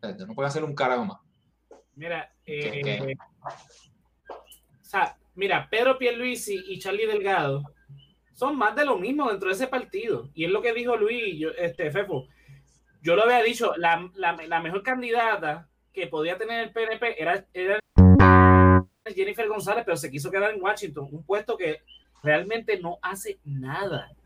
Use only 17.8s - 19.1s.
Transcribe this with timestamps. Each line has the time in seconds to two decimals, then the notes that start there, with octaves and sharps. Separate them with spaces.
17.98 F#2
18.19 F#2